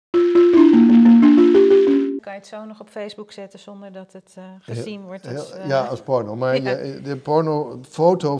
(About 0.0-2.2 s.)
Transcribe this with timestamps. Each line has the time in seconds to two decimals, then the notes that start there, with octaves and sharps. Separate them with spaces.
0.14 F4
0.35 F4
0.53 E4
0.57 D4
0.73 A#3
0.89 A#3
1.05 A#3
1.22 D4
1.37 F4
1.54 G4
1.70 G4
1.87 C#4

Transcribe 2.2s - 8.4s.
kan je het zo nog op Facebook zetten zonder dat het eh, gezien wordt. Als, eh, ja, als porno. Maar ja. je- de pornofoto